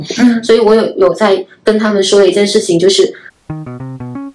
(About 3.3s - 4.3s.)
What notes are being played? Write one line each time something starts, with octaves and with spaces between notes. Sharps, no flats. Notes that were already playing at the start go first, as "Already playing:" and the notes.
D#3
B2
C3
B2
C#4